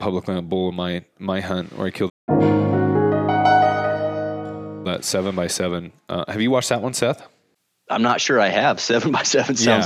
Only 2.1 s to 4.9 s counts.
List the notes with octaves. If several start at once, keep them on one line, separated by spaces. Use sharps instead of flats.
G#2 D#3 A#3 C#4 F4
F#4
G#4
D#5
F#5
F#5
D#5
D#5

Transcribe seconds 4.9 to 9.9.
that seven by seven. Uh, have you watched that one, Seth? i'm not sure i have seven by seven sounds